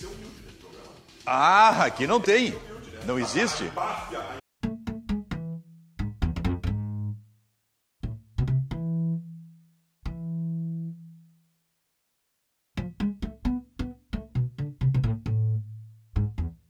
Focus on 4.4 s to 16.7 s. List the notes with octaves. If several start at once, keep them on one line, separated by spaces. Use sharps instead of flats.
A3
A3
G#3
E3
G#2
E2
E2
F2
F2
G#2
A2
B2
C3
E3
E3
F3
G#3
A3
B3
B3
A3
B2
D3
C3
B2
A2
A2
G#2
E2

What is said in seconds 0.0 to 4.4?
ser humilde nesse programa. Ah, aqui não tem. Não existe? A